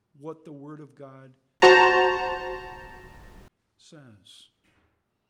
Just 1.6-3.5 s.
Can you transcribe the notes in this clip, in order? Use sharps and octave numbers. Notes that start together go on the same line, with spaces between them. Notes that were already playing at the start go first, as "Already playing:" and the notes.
F#4 C5 A5 A#5